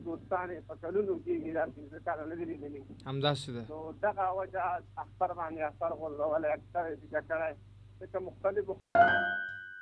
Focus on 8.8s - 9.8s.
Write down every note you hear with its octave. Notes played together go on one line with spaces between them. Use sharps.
F5
F#6
G6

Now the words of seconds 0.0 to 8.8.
دوستان په کلونو کې دا څنګه کار نه دي دي. همداسې ده. نو دغه وجه اخبار باندې اثر ورغولای اکثر دې کړای ځکه مختلفو